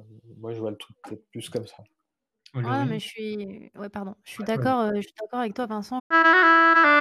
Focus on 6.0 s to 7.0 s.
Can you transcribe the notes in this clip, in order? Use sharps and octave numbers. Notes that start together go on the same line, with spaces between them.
E4
E4
F#4
E4
E4
D4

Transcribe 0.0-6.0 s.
moi je vois le truc peut-être plus comme ça. Ah, mais je suis, ouais, pardon. Je suis d'accord, euh, je suis d'accord avec toi, Vincent.